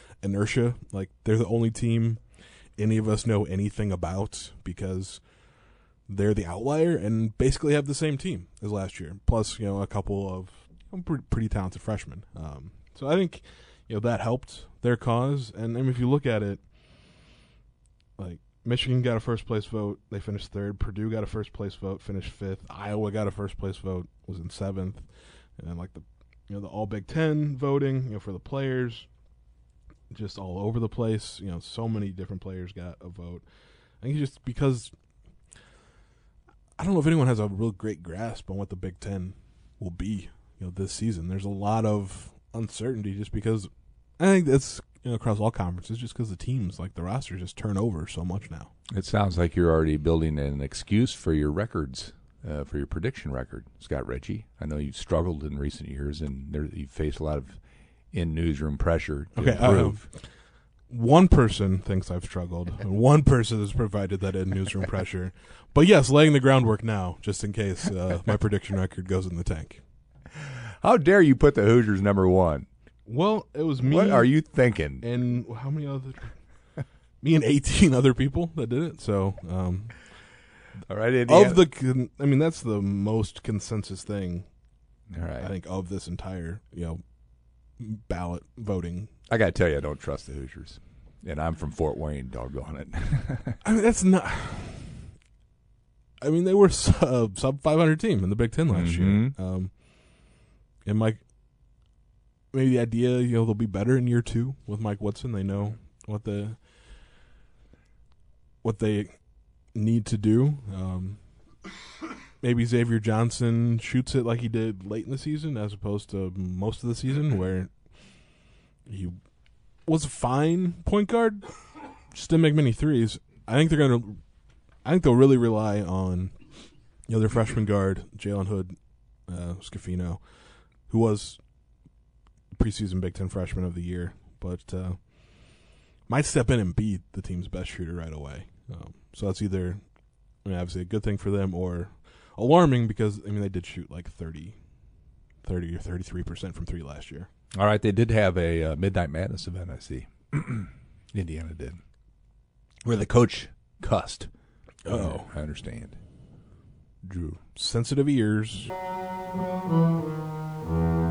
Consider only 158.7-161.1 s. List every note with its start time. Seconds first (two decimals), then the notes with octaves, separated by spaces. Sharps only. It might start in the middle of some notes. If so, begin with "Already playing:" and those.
Already playing: F#3
159.36 F#3
159.69 E3
160.01 D#3
160.65 E2